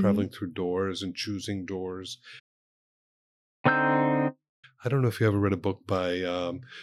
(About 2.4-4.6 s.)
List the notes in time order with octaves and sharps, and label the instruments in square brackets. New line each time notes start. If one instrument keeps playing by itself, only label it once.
[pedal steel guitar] D3 C4 D#4 E6 G6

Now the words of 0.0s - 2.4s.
traveling through doors and choosing doors.